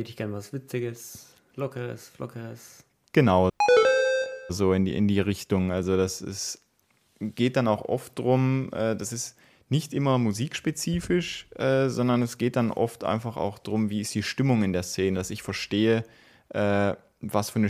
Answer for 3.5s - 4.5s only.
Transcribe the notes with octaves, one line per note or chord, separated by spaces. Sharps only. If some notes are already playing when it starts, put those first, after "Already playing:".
G#5
B4
A4
C5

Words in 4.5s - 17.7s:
so in die, in die Richtung. Also das ist, geht dann auch oft drum, äh, das ist nicht immer musikspezifisch, äh, sondern es geht dann oft einfach auch drum, wie ist die Stimmung in der Szene, dass ich verstehe, äh, was für eine